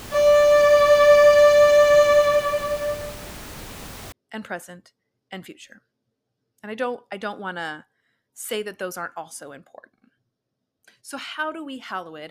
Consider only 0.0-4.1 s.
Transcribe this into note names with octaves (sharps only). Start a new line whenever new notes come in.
D5